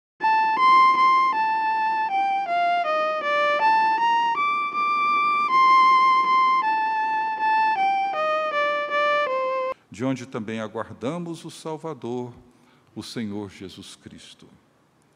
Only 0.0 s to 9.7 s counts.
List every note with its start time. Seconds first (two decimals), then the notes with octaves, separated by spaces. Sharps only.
0.22 A5
0.59 C6
0.97 C6
1.35 A5
2.11 G5
2.48 F5
2.86 D#5
3.24 D5
3.62 A5
4.00 A#5
4.37 D6
4.75 D6
5.51 C6
6.27 C6
6.65 A5
7.40 A5
7.78 G5
8.16 D#5
8.53 D5
8.91 D5
9.29 C5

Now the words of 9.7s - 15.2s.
de onde também aguardamos o Salvador, o Senhor Jesus Cristo.